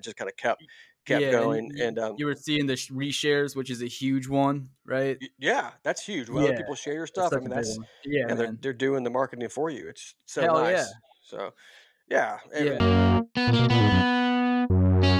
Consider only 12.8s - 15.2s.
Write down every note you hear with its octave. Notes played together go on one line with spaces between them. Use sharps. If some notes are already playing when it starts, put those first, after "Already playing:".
Already playing: F#2 A#3
B3
A#2
A#3
B2
A#2 B3
G#2
F#2
F#2
C#4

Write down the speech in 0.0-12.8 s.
It just kind of kept kept Yeah, going, you- and um, You were seeing the sh- reshares, which is a huge one, right? yeah, that's huge. When other Yeah, people share your stuff, I mean, that's yeah, yeah, they're they're doing the marketing for you. It's so Hell nice. yeah. So yeah, and, Yeah.